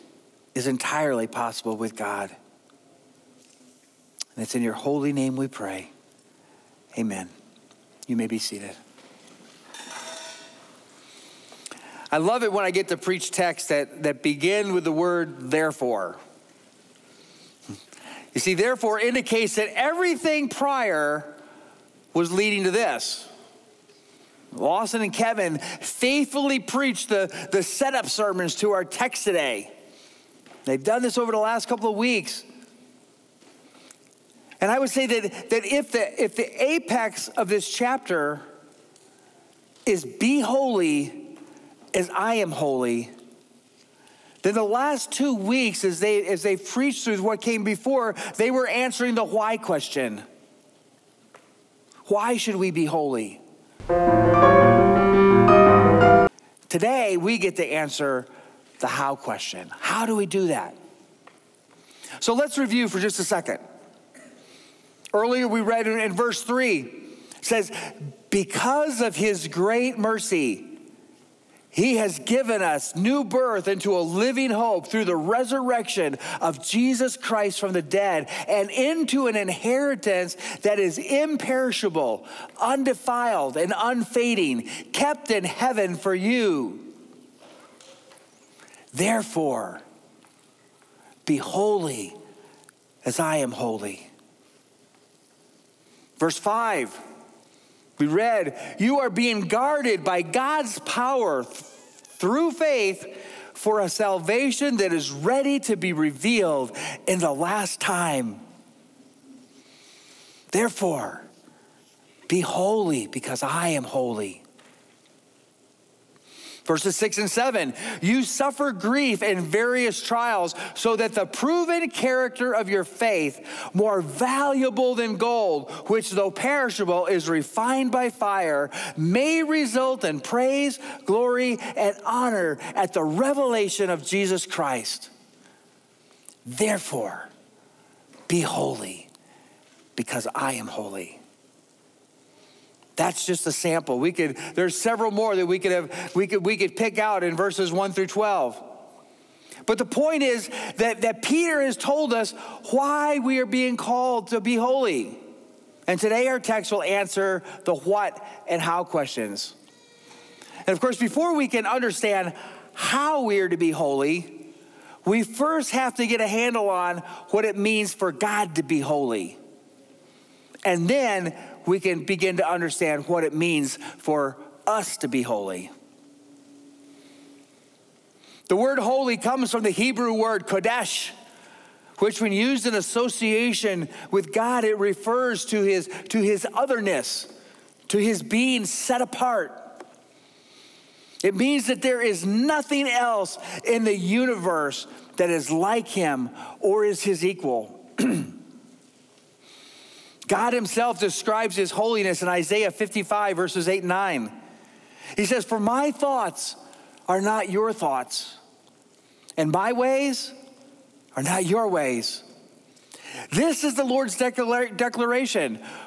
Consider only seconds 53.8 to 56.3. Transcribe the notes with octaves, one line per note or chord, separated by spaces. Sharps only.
F3
A2
F3
D6
G3 C#5 C#6
A#2
G3
G3
G3
A#2
G3 D#5 D#6
G#2
E3
G3 F5 F6